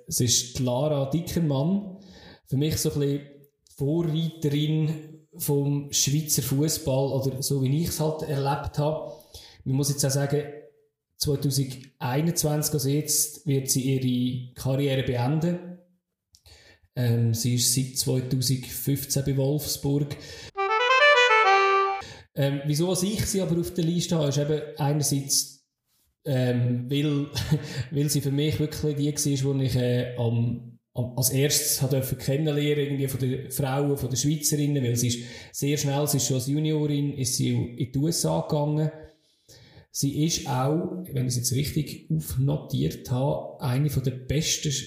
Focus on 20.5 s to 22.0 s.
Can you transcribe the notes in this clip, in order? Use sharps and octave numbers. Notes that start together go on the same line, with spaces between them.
G4
A4
B4
C5
D5
B4
A4
G4